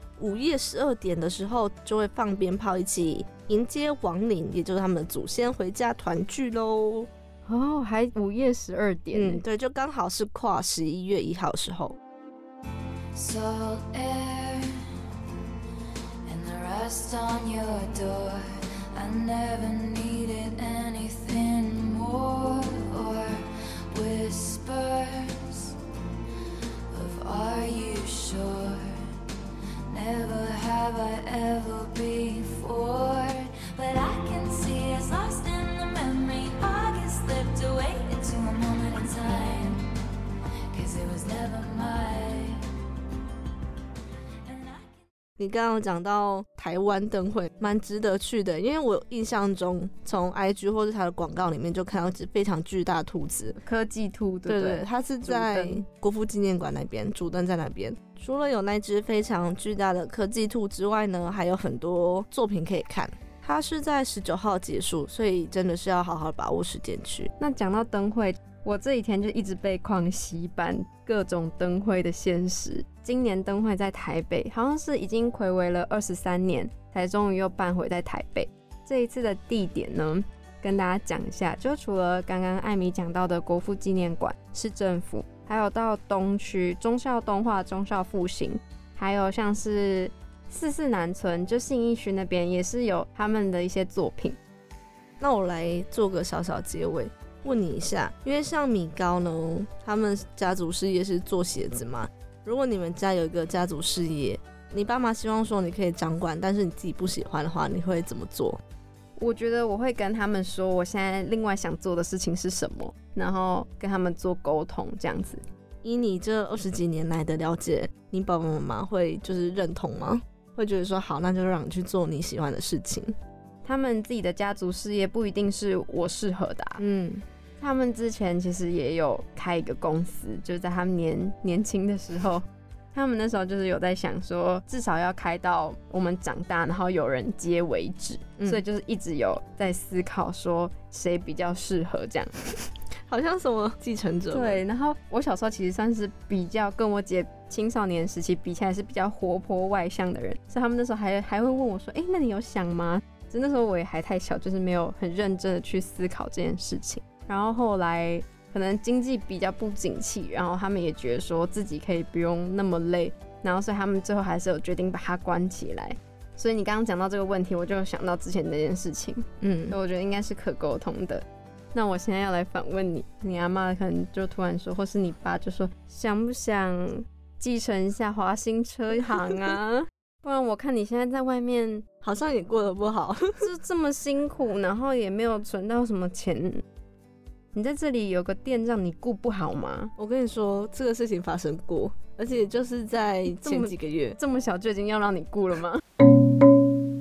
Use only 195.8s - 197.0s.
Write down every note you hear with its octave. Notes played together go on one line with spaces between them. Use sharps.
B2 G#3 B3 C#4 C#5
C#4 C#5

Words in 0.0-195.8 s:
午夜十二点的时候，就会放鞭炮一起迎接亡灵，也就是他们的祖先回家团聚喽。哦，还午夜十二点，嗯，对，就刚好是跨十一月一号的时候。on your door. I never needed anything more. Or whispers of, Are you sure? 你刚刚讲到台湾灯会，蛮值得去的，因为我印象中从 IG 或者它的广告里面就看到只非常巨大的兔子，科技兔，对对，它是在 国父纪念馆那边，主灯在那边。除了有那只非常巨大的科技兔之外呢，还有很多作品可以看。它是在十九号结束，所以真的是要好好把握时间去。那讲到灯会。我这几天就一直被狂洗版各种灯会的现实。今年灯会在台北，好像是已经暌违了二十三年，才终于又办回在台北。这一次的地点呢，跟大家讲一下，就除了刚刚艾米讲到的国父纪念馆、市政府，还有到东区中校动画、中校复兴，还有像是四四南村，就信义区那边也是有他们的一些作品。那我来做个小小结尾。问你一下，因为像米高呢，他们家族事业是做鞋子嘛？如果你们家有一个家族事业，你爸妈希望说你可以掌管，但是你自己不喜欢的话，你会怎么做？我觉得我会跟他们说，我现在另外想做的事情是什么，然后跟他们做沟通，这样子。以你这二十几年来的了解，你爸爸妈妈会就是认同吗？会觉得说好，那就让你去做你喜欢的事情。他们自己的家族事业不一定是我适合的。嗯，他们之前其实也有开一个公司，就是在他们年年轻的时候，他们那时候就是有在想说，至少要开到我们长大，然后有人接为止，嗯所以就是一直有在思考说谁比较适合这样。好像什么继承者。，对，然后我小时候其实算是比较跟我姐青少年时期比起来是比较活泼外向的人，所以他们那时候还还会问我说：“哎、那你有想吗？”就那时候我也还太小，就是没有很认真的去思考这件事情。然后后来可能经济比较不景气，然后他们也觉得说自己可以不用那么累，然后所以他们最后还是有决定把它关起来。所以你刚刚讲到这个问题，我就想到之前那件事情。嗯所以，我觉得应该是可沟通的。那我现在要来反问你，你阿妈可能就突然说，或是你爸就说，想不想继承一下华兴车行啊？不然我看你现在在外面好像也过得不好。就这么辛苦，然后也没有存到什么钱，你在这里有个店让你顾不好吗？我跟你说，这个事情发生过，而且就是在前几个月。这么小就已经要让你顾了吗？